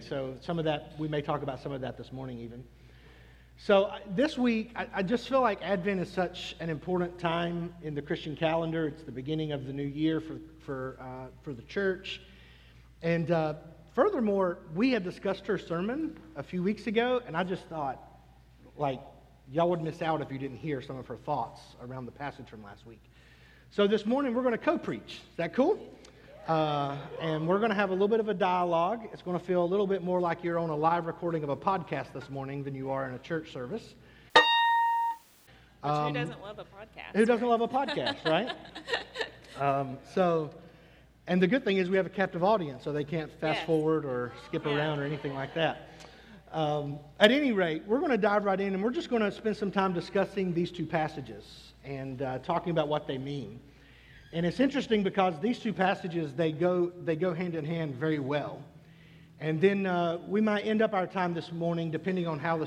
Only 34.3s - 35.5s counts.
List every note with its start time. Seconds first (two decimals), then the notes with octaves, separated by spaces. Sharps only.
34.36 A#5